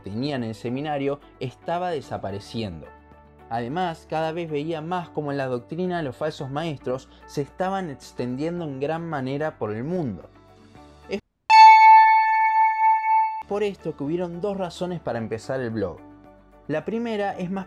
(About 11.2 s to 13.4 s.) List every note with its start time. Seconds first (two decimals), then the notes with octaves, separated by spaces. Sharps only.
11.50 A5 C#7